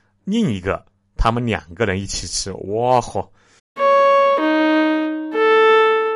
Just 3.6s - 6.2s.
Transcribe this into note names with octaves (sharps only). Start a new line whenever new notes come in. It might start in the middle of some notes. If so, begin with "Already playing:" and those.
C#5
D#4
A4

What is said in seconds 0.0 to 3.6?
另一个。他们两个人一起吃，哇吼！